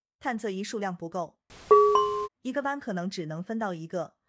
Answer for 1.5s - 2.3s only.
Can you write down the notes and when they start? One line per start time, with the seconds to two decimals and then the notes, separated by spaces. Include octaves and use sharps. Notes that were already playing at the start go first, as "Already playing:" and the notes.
1.71 G#4
1.95 C6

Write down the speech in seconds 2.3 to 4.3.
一个班可能只能分到一个，